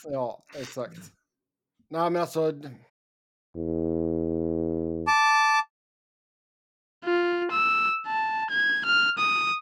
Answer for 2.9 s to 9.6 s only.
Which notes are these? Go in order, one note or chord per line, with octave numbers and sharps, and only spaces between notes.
E2
A5 D6
F4
E6
A5
G#6
F6
D#6